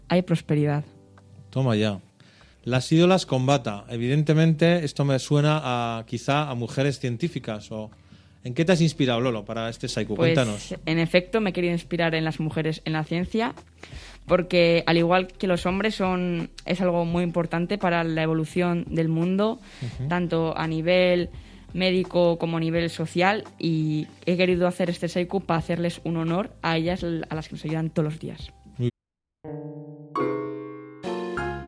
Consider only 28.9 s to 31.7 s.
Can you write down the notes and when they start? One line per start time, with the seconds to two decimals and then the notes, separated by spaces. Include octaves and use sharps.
29.44 D3 D#3
30.15 C3 D#4 G#4 B4 C#6
31.04 F#3 A#3 F4 A4
31.37 C#2 F5 G#5 F6 G#6